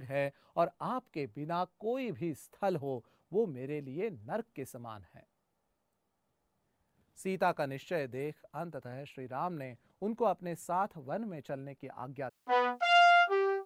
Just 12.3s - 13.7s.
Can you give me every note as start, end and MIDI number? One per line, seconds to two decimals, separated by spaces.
12.49 12.70 59
12.82 13.22 77
13.29 13.56 67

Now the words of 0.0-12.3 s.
है और आपके बिना कोई भी स्थल हो, वो मेरे लिए नरक के समान है। सीता का निश्चय देख अंततः श्री राम ने उनको अपने साथ वन में चलने की आज्ञा